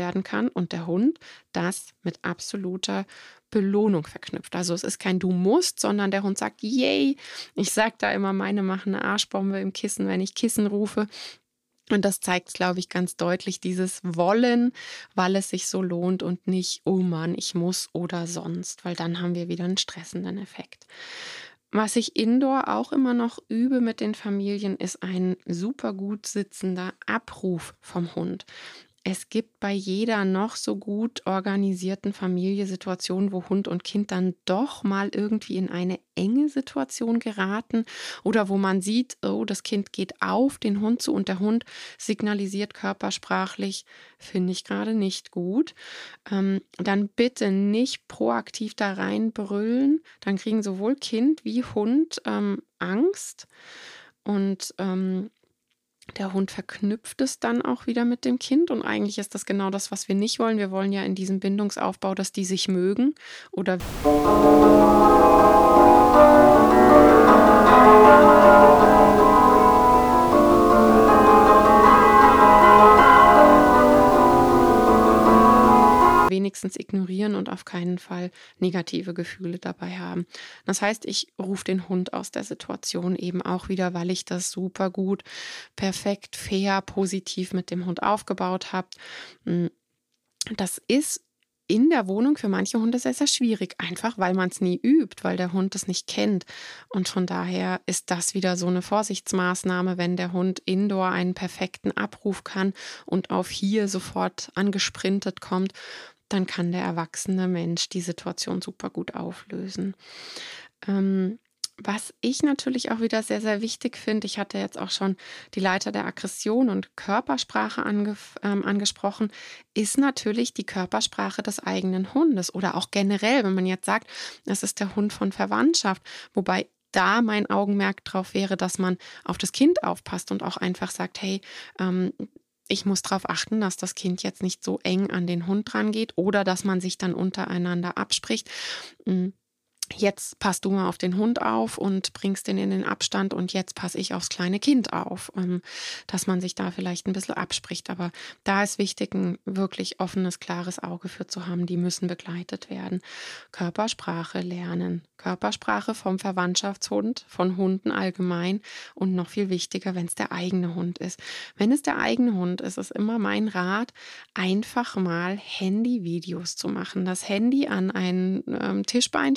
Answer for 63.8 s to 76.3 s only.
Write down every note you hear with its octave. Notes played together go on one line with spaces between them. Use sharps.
D3
F3 G#3
D3
F3 G#3
E3
G#3 C4 G#4
E3
G#3 C4 G#4
F3
B3 D4 F4
F3
B3 D4 F4
B2
A3 D4
B2
A3 D4
A2
F3 G#3 B3
A2
F3 G#3 B3
G#3
D4 F4 A4
G#3
D4 F4 A4
D3
G#3 C4 E4
D3
G#3 C4 E4
B3
E4 A4
B3
E4 A4
F3
A3 D4 F4
F3
A3 D4 F4
A2
G#3 C4 G#4
A2
G#3 C4 G#4
A3
C4 G#4 B4
A3
C4 G#4 B4
G#3
C4 F4 B4
G#3
C4 F4 B4
F3
B3 D4
F3
B3 D4
C3
F3 B3 F4
C3
F3 B3 F4
A2
F3 A3 E4
A2
F3 A3 E4
B3
F4 G#4
B3
F4 G#4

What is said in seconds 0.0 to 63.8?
werden kann und der Hund das mit absoluter Belohnung verknüpft. Also es ist kein Du musst, sondern der Hund sagt, yay. Ich sage da immer, meine machen eine Arschbombe im Kissen, wenn ich Kissen rufe. Und das zeigt, glaube ich, ganz deutlich dieses Wollen, weil es sich so lohnt und nicht, oh Mann, ich muss oder sonst, weil dann haben wir wieder einen stressenden Effekt. Was ich indoor auch immer noch übe mit den Familien, ist ein super gut sitzender Abruf vom Hund es gibt bei jeder noch so gut organisierten Familie Situationen, wo Hund und Kind dann doch mal irgendwie in eine enge Situation geraten oder wo man sieht, oh, das Kind geht auf den Hund zu und der Hund signalisiert körpersprachlich, finde ich gerade nicht gut. Ähm, dann bitte nicht proaktiv da rein brüllen. Dann kriegen sowohl Kind wie Hund ähm, Angst. Und ähm, der Hund verknüpft es dann auch wieder mit dem Kind und eigentlich ist das genau das, was wir nicht wollen. Wir wollen ja in diesem Bindungsaufbau, dass die sich mögen oder